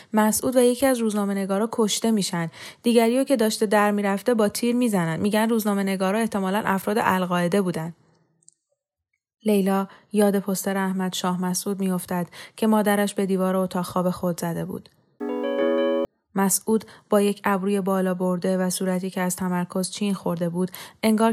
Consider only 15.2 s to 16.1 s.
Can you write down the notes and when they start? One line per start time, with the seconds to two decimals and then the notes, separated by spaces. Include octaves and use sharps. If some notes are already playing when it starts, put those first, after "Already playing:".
Already playing: B3 D4 G#4
15.29 B4
15.44 C#5
15.58 B3 E4 G#4 C#5
15.78 C#5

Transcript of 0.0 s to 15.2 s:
مسعود و یکی از روزنامه نگارا کشته میشن. دیگریو که داشته در می‌رفته با تیر می‌زنن. میگن روزنامه نگارا احتمالا افراد القاعده بودن. لیلا یاد پستر احمد شاه مسعود میافتد که مادرش به دیوار اتاق خواب خود زده بود.